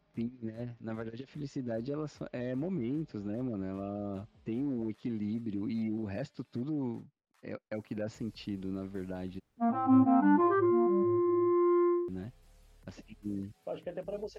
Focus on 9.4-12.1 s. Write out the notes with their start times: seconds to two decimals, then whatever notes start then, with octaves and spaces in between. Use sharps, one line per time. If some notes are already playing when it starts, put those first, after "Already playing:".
9.60 A#3
9.71 A2 C4
9.88 A2 C4
10.05 A#3 C4
10.21 G3 D4
10.38 A2 F4
10.49 A2 G4
10.60 F4
10.71 A#3
10.87 G3
11.03 A2
11.20 A2